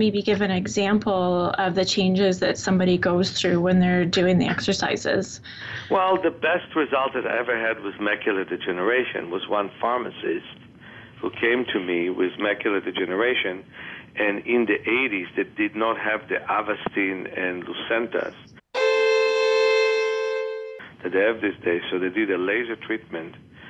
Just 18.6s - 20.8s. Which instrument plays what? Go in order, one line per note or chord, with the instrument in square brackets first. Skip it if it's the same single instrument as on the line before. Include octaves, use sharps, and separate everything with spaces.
[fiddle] A4 C5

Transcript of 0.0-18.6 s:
maybe give an example of the changes that somebody goes through when they're doing the exercises. Well, the best result that I ever had with macular degeneration was one pharmacist who came to me with macular degeneration and in the 80s they did not have the Avastin and Lucentis